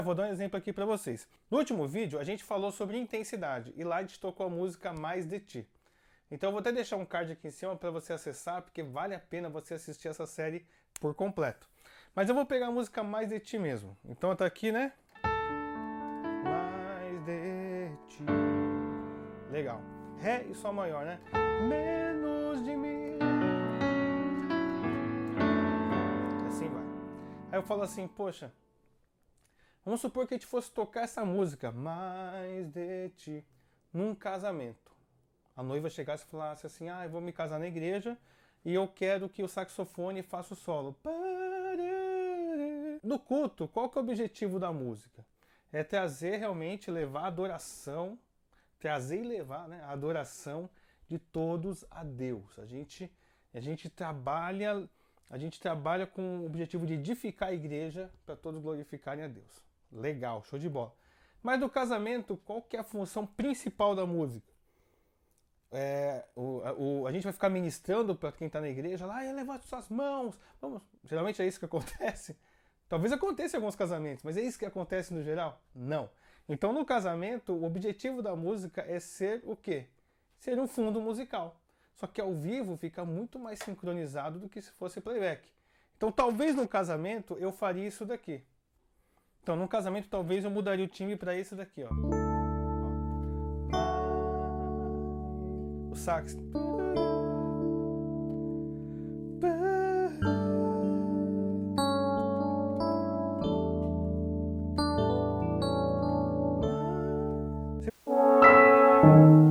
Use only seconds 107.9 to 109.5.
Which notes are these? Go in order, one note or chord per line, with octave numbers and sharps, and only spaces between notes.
B3 C#4 A4
E6 B6
D#3